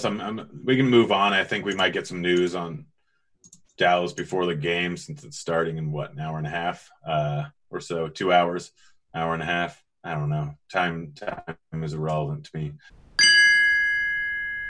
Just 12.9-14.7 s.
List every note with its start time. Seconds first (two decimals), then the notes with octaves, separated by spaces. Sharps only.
13.19 G#6 C7 F#7